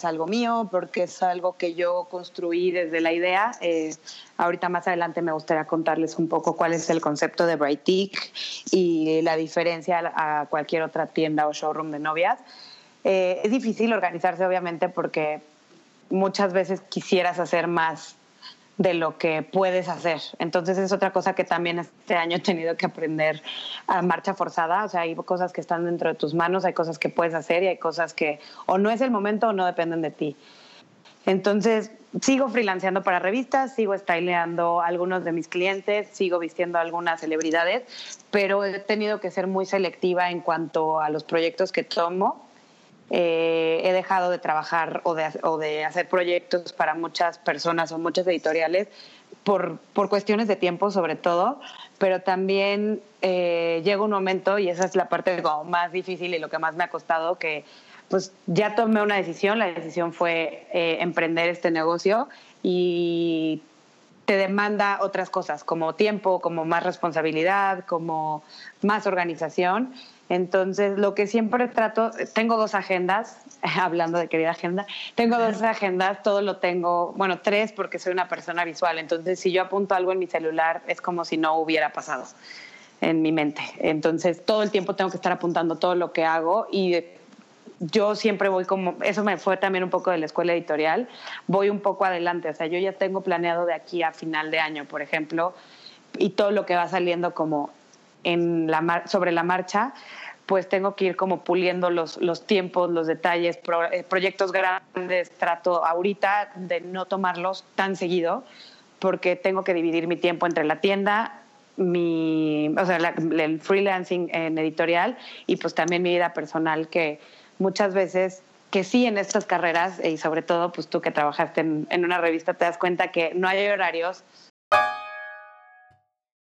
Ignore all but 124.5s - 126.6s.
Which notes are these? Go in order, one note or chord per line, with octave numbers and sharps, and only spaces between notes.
D#5 F#5 G#5 D6